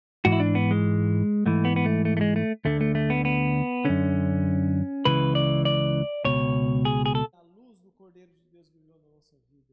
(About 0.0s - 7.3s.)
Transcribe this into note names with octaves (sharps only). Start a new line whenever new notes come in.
G#2 E3 F#4
E4
D4
B3
G#3
G#2 E3 A3
B3
B3
A3
A3
A3
G#3
A3
D2 D3 A3
A3
A3
B3
B3
F#2 D3 C#4
C#2 C#3 E3 B4
D5
D5
C#2 B2 C#5
G#4
G#4
A4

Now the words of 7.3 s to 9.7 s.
a luz do Cordeiro de Deus brilhou na nossa vida